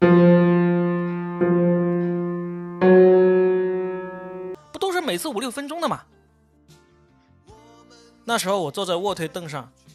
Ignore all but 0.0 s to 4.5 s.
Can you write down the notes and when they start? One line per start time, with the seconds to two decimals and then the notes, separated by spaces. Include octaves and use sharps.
0.02 F3
1.41 F3
2.81 F#3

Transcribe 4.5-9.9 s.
不都是每次五六分钟的吗？”那时候我坐在卧推凳上，